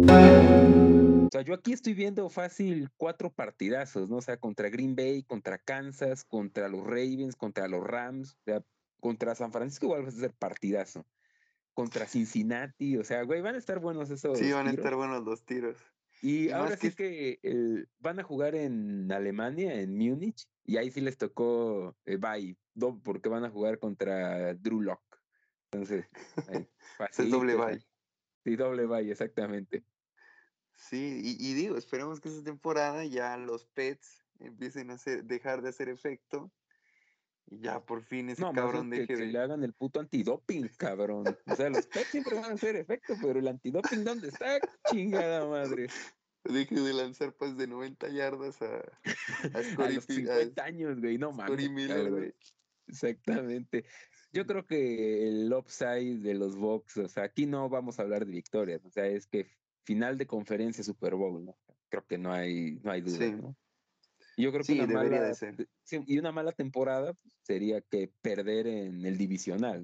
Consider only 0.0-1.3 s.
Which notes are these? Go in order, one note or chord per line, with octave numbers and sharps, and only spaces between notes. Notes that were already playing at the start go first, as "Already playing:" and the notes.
Already playing: F2
F#3 G#4
B3
F3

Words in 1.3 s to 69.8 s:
sea, yo aquí estoy viendo fácil cuatro partidazos, ¿no? O sea, contra Green Bay, contra Kansas, contra los Ravens, contra los Rams, o sea, contra San Francisco igual va a ser partidazo. Contra Cincinnati, o sea, güey, van a estar buenos esos. Sí, van a estar buenos los tiros. Y, ahora sí que eh, van a jugar en Alemania, en Múnich, y ahí sí les tocó eh, bye, porque van a jugar contra Drew Lock. Entonces, es doble bye. Sí, doble bye, exactamente. Sí, y, digo, esperemos que esta temporada ya los pets empiecen a hacer, dejar de hacer efecto y ya por fin ese cabrón deje que, de... le hagan el puto antidoping, cabrón. O sea, los pets siempre van a hacer efecto, pero el antidoping, ¿dónde está? Chingada madre. Deje de lanzar pues de 90 yardas a, a, a los 50 años, güey, no mames. güey. Exactamente. Yo creo que el upside de los Bucks, o sea, aquí no vamos a hablar de victorias, o sea, es que final de conferencia Super Bowl, ¿no? Creo que no hay, no hay duda, ¿no? Yo creo que una mala, y una mala temporada sería que perder en el divisional,